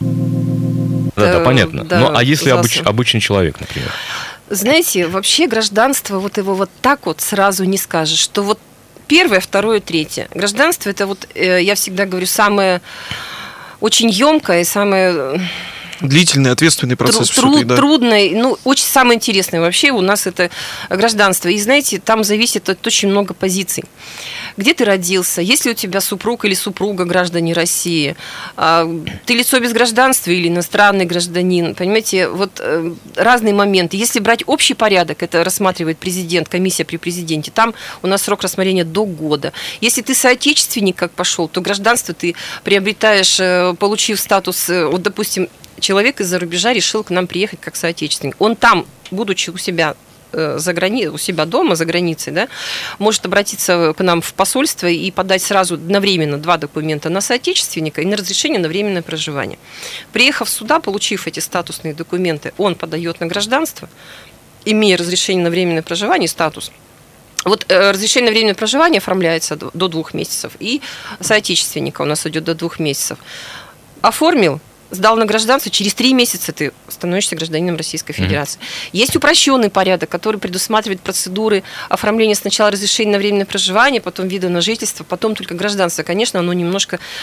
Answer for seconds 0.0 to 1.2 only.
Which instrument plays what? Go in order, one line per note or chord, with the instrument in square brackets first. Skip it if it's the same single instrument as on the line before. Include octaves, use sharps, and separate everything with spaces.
[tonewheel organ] A#2 D#3 F3 C4